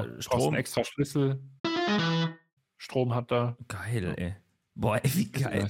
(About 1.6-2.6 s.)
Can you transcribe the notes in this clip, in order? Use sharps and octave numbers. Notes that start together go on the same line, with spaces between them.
E4
F4
G#3
E3